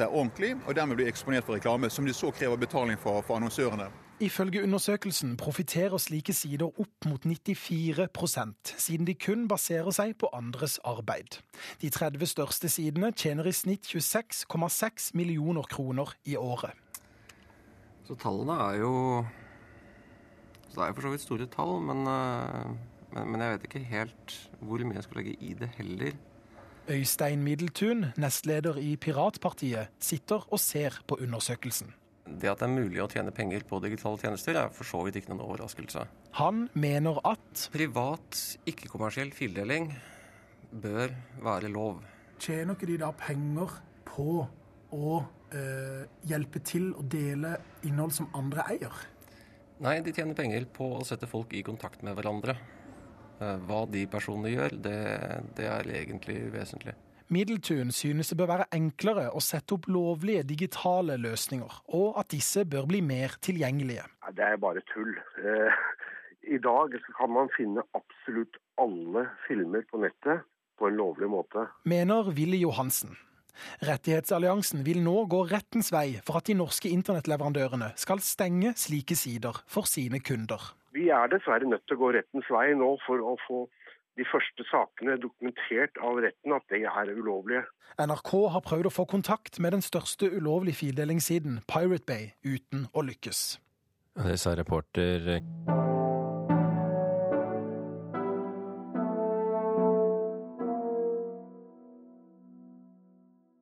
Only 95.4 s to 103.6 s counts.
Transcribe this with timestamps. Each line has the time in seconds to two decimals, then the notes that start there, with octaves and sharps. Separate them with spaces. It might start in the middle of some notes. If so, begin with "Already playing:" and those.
Already playing: A2 E3
95.67 A2 C3 E3 A3 D4
96.48 A2 E3 F#3 A3 D4
97.31 A2 E3 A3 D4
98.13 F#3 G3 B3 E4
98.95 F#3 A3 B3 E4
99.77 F#3 B3 E4
100.58 F#3 A#3 B3 E4